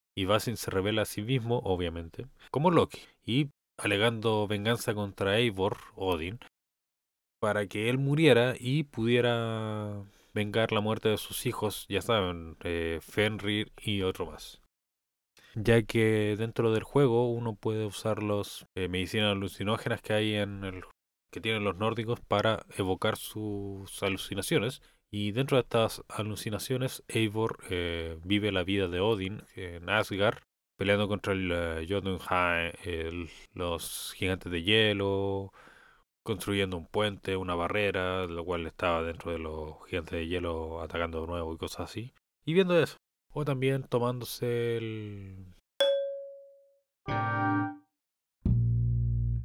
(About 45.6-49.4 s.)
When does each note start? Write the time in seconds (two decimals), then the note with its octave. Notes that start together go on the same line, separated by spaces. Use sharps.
45.80 C#5
47.08 A2 C3 D4 G4 A#4 G5
48.46 A#1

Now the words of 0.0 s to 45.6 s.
y Basin se revela a sí mismo, obviamente, como Loki, y alegando venganza contra Eivor, Odin, para que él muriera y pudiera vengar la muerte de sus hijos, ya saben, eh, Fenrir y otro más. Ya que dentro del juego uno puede usar las eh, medicinas alucinógenas que hay en el que tienen los nórdicos para evocar sus alucinaciones y dentro de estas alucinaciones, Eivor eh, vive la vida de Odin en Asgard, peleando contra el uh, Jotunheim, los gigantes de hielo, construyendo un puente, una barrera, lo cual estaba dentro de los gigantes de hielo atacando de nuevo y cosas así. Y viendo eso. O también tomándose el...